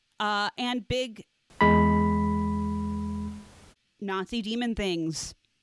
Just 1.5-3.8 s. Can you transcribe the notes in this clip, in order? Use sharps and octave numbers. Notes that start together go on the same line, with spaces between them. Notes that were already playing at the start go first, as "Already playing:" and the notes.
E2 G#3 B5